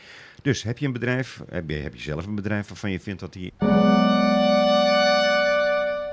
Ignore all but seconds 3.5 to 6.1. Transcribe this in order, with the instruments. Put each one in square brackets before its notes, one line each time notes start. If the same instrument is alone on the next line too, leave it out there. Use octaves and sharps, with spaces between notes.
[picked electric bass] F#3 B3 [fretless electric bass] G#3 [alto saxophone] D5 [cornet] F#5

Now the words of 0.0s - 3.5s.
Dus heb je een bedrijf, heb je, zelf een bedrijf waarvan je vindt dat die